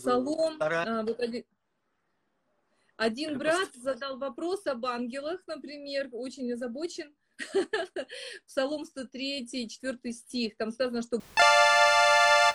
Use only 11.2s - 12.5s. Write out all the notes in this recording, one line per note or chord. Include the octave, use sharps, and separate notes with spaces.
D5 F5 A5